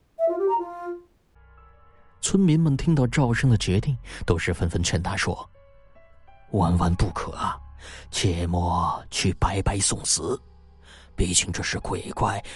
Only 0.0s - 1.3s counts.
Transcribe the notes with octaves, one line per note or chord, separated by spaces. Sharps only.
E5
F4
G4
A#5
F4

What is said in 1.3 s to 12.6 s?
村民们听到赵生的决定，都是纷纷劝他说：“万万不可啊！”切莫去白白送死，毕竟这是鬼怪，